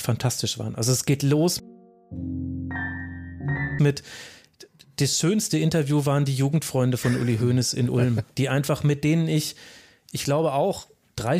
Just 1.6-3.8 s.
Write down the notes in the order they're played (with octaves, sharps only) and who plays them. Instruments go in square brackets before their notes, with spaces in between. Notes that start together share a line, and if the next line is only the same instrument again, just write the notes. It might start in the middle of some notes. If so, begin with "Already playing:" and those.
Already playing: [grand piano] F#3 A#3
F2 C3 D#3
A#6
G6 A6
D2 C#3 F#3
A#6
A6 B6